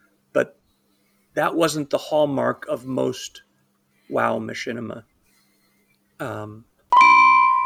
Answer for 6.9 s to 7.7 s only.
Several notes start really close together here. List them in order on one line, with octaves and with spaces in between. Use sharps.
B5 C6 D7